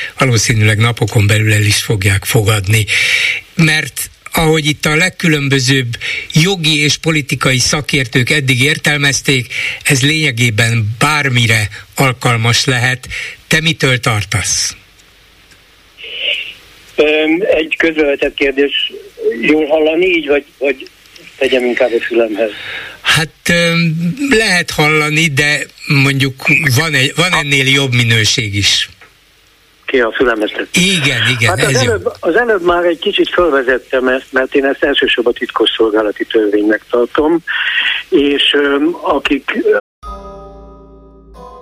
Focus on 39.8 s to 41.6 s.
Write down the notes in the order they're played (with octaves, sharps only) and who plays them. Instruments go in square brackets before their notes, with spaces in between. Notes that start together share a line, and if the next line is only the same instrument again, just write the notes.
[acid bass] A1 [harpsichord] G3 G#4 F5 [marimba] D#6
[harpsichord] F3 G#3 B3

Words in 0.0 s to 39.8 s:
valószínűleg napokon belül el is fogják fogadni. Mert ahogy itt a legkülönbözőbb jogi és politikai szakértők eddig értelmezték, ez lényegében bármire alkalmas lehet. Te mitől tartasz? Egy közvetett kérdés, jól hallani így, vagy, vagy tegyem inkább a fülemhez? Hát lehet hallani, de mondjuk van, egy, van ennél jobb minőség is. Ki a fülemhez Igen, igen, hát az, ez előbb, az előbb már egy kicsit felvezettem ezt, mert én ezt elsősorban titkos szolgálati törvénynek tartom, és akik